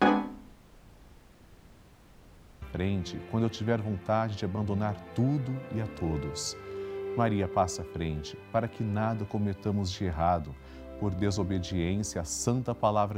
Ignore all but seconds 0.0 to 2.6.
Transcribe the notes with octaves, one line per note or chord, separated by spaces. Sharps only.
G#3 B3 C4 D4 F#4 G#5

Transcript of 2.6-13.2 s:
à frente quando eu tiver vontade de abandonar tudo e a todos. Maria passa à frente para que nada cometamos de errado por desobediência à santa palavra